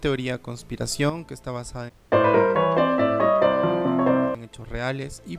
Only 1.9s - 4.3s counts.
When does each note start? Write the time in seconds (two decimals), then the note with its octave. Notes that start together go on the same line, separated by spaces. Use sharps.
2.12 A2 C5 D5
2.24 B4
2.34 G3 A#4 C5
2.55 E3 B4 C#5
2.77 C4 C5 D5
2.98 A2 D5 E5
3.20 G3 C#5 D#5
3.42 C2 C5 D5
3.63 F3
3.85 C3
3.99 C#5
4.06 C2 C5 D5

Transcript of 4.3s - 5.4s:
en hechos reales y